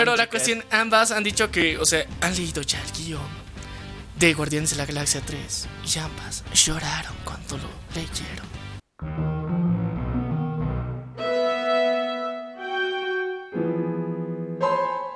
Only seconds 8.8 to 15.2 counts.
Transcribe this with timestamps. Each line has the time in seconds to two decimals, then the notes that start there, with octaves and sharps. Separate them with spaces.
9.02 D#2
9.18 D#3
9.49 F3
9.68 A1
9.96 B1
10.14 B3
10.31 D#3
10.60 B1
11.19 B3 E5
12.57 F#4 G5
13.52 E3 F3 B3 G#4
14.61 C5 C#5 G#5 A5 B5 C6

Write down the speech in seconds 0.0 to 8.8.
Pero la cuestión, ambas han dicho que, o sea, han leído ya el guion de Guardianes de la Galaxia 3 y ambas lloraron cuando lo leyeron.